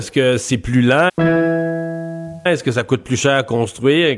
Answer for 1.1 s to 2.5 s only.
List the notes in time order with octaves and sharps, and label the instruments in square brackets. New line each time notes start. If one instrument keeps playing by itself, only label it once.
[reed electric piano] E3 E5 G#6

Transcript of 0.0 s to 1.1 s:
Est-ce que c'est plus lent?